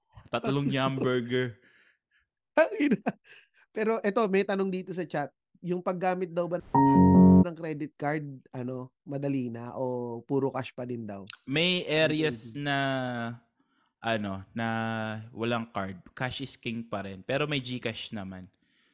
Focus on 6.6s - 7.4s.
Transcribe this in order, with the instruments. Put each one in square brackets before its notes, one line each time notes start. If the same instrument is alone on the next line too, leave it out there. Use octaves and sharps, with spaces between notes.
[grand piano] C#3 A#5
F#2
F#2